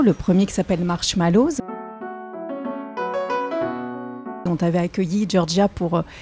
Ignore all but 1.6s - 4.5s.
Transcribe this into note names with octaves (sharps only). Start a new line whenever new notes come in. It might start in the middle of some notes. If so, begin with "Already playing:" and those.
Already playing: F#3
A3 A4
A3 F#4
F#3 E4
C#4
A3 C#4
F#3 B4
C#5
C#4 B4
E4
B2 F#4
C#4
A3 F#4